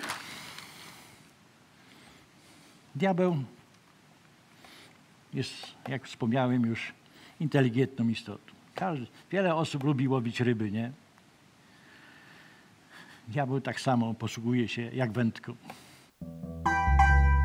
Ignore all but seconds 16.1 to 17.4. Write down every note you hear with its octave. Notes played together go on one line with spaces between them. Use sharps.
E2
E2
E3 G5 B5
C#2
G5 B5
C#2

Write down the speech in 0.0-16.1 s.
Diabeł jest, jak wspomniałem już, inteligentną istotą. Każdy, wiele osób lubi łowić ryby, nie? Diabeł tak samo posługuje się jak wędką.